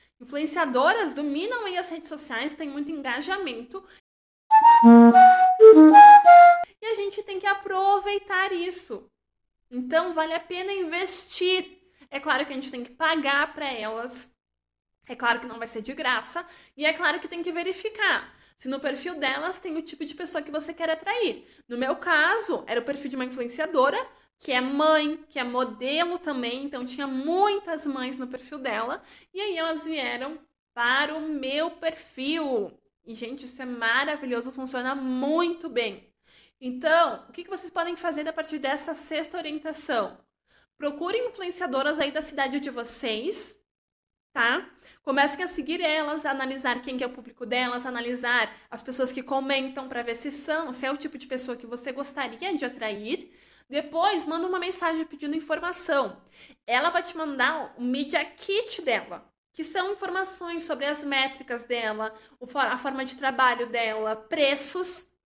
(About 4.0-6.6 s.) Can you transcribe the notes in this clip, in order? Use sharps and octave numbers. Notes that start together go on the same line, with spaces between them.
A5
A#5
A#3
F#5
A4
D#4
G#5
F5